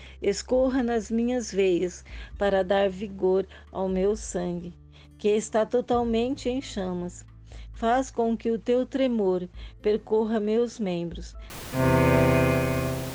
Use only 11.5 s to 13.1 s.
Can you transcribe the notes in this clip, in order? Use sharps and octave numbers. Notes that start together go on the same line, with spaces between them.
E2 C3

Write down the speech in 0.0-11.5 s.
escorra nas minhas veias para dar vigor ao meu sangue, que está totalmente em chamas. Faz com que o teu tremor percorra meus membros,